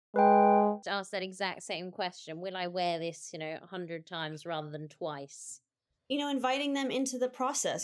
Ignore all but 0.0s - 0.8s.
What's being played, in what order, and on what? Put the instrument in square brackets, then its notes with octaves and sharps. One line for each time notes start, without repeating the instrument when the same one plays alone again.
[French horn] G#3 [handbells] B4 G5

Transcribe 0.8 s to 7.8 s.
to ask that exact same question? Will I wear this, you know, a hundred times rather than twice? You know, inviting them into the process